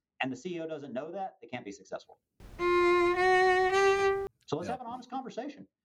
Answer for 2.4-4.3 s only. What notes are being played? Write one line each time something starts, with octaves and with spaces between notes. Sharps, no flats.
F4
F#4
G4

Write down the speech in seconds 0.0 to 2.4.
and the CEO doesn't know that, they can't be successful.